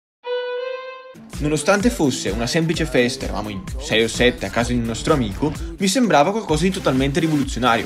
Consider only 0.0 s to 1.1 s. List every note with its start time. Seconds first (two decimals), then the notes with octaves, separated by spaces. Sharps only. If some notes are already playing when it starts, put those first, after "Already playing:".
0.25 B4
0.59 C5